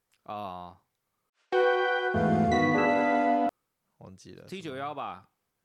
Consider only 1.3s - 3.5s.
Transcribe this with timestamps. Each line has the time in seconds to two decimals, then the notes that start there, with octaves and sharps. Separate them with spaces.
1.52 F#4 B4 G5
2.14 E2 G#2 A3 F5
2.52 D#3 B3 F#4 B6
2.74 D4 G#4 E6
2.87 F5